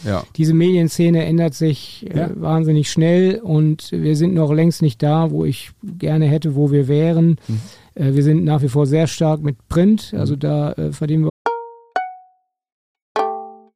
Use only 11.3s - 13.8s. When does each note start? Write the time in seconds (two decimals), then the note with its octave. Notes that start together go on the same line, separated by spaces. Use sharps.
11.46 A#4
11.96 F#5
13.16 A3 G4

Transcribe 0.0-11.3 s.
Ja. diese Medienszene ändert sich äh, Ja. wahnsinnig schnell und wir sind noch längst nicht da, wo ich gerne hätte, wo wir wären. Äh, wir sind nach wie vor sehr stark mit Print, also da äh, verdienen wir